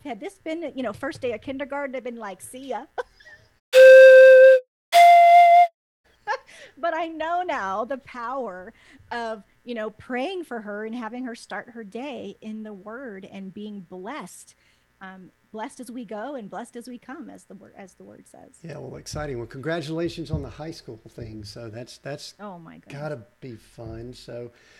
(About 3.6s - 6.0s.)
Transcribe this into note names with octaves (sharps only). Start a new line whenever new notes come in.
C5
F5